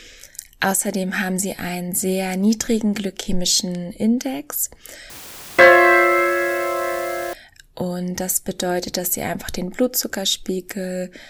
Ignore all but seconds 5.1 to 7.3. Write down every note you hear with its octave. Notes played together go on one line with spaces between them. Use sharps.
F4 C5 C#5 E5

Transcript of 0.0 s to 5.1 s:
Außerdem haben sie einen sehr niedrigen glykämischen Index